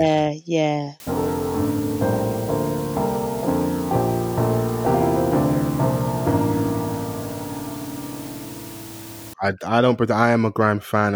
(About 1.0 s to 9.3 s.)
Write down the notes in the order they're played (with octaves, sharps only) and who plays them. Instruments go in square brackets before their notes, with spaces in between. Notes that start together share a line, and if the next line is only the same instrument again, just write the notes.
[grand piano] F1 F2 D3 A#4
A4
A#4
A1 G2 D3 A3
A#1 A2 G3 A#3 C5
D2 D3 F3 A#3
C2 C3 G3 A#3 A4
F2 D3 F3 A#3
A#1 A#2 F3 G4
A#1 A#2 A3
E2 C3 E3 A#3 G4
F4
E4
C4
D2 C3 E3 D4
C2 A#2 F3
A1 G2 E3 A#3